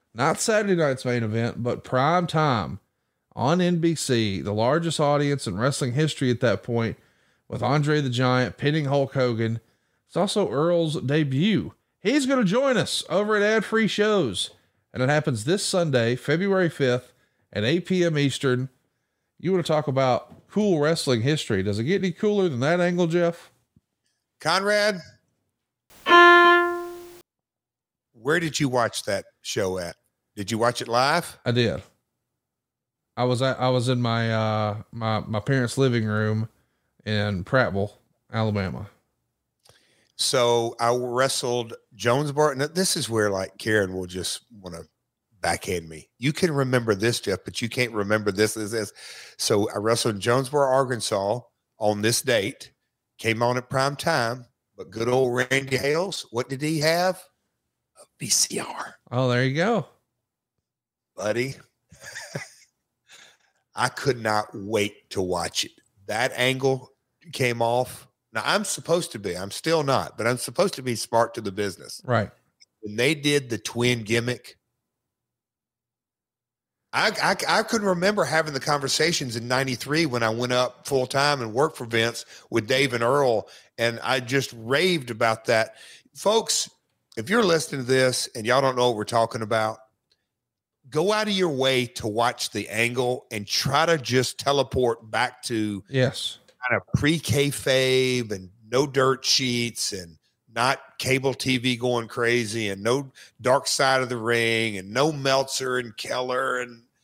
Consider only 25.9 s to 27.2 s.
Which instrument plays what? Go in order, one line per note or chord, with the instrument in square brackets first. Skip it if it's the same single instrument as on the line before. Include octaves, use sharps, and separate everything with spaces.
[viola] F4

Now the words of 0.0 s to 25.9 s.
not Saturday night's main event, but prime time on NBC, the largest audience in wrestling history at that point, with Andre the Giant pinning Hulk Hogan. It's also Earl's debut. He's going to join us over at Ad Free Shows, and it happens this Sunday, February 5th at 8 p.m. Eastern. You want to talk about cool wrestling history? Does it get any cooler than that angle, Jeff? Conrad,